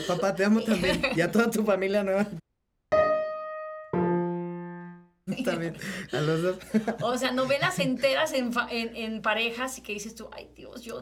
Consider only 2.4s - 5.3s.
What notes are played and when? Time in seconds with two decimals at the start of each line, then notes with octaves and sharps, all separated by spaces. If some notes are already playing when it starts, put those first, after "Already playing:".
2.92 D#5
3.93 F3